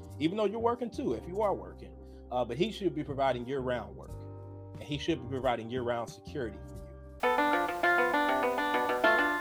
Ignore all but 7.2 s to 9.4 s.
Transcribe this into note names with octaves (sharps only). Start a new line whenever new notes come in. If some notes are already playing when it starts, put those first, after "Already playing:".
B3 A4
D4
F3
F3
F3 F4
B3
D4
C3
B3
D4
B2
B2
A3 F4
D4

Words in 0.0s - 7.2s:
even though you're working too, if you are working, uh, but he should be providing year-round work, and he should be providing year-round security for you.